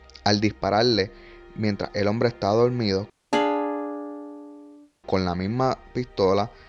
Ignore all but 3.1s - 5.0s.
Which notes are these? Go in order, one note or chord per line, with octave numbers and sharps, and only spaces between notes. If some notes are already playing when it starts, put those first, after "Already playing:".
D4 G#4 F5 B5